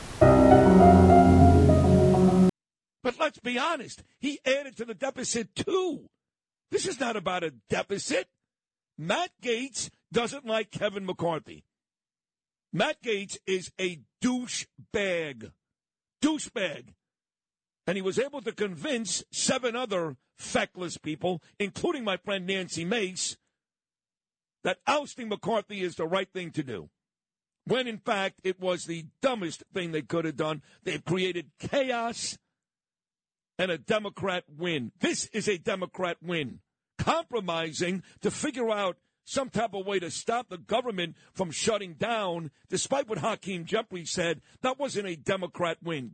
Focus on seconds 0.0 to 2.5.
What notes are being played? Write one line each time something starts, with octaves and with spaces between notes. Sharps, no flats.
C2 D#5
C3
C2 F#5
F#3
F2 F5
F#3
F2 F5
F1
C#3 F5
F1
C#3 D#5
F#3
F#3
F#3
F#3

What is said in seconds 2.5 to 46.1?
But let's be honest. He added to the deficit too. This is not about a deficit. Matt Gaetz doesn't like Kevin McCarthy. Matt Gaetz is a douchebag. Douchebag. And he was able to convince seven other feckless people, including my friend Nancy Mace, that ousting McCarthy is the right thing to do. When in fact it was the dumbest thing they could have done. They've created chaos and a Democrat win. This is a Democrat win. Compromising to figure out some type of way to stop the government from shutting down, despite what Hakeem Jeffrey said, that wasn't a Democrat win.